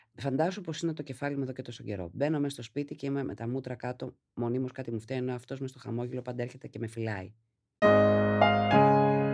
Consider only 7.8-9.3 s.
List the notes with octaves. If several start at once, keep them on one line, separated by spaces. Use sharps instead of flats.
G#1 G#2 G#3 D#5
F5
C#3 G#3 G#5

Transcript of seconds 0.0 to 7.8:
Φαντάσου πως είναι το κεφάλι μου εδώ και τόσο καιρό. Μπαίνω μέσα στο σπίτι και είμαι με τα μούτρα κάτω, μονίμως κάτι μου φταίει, ενώ αυτός μες στο χαμόγελο πάντα έρχεται και με φυλάει.